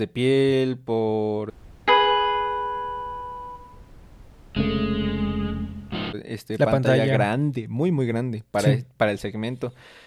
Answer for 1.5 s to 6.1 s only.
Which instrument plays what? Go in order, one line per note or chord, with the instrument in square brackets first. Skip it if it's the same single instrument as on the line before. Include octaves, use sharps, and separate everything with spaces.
[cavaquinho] G#4 B4
[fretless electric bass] F1 C#3 A3 [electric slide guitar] G#3
[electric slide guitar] G#2 F3 D#4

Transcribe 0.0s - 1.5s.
de piel, por